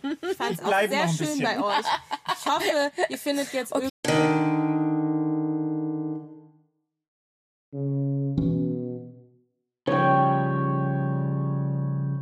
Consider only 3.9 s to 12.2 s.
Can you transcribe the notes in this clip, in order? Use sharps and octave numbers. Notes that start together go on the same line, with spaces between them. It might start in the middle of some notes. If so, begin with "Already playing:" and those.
D3 D#3
C#3
B2 E3 C#4
C#3 F3 G3 C#5 G5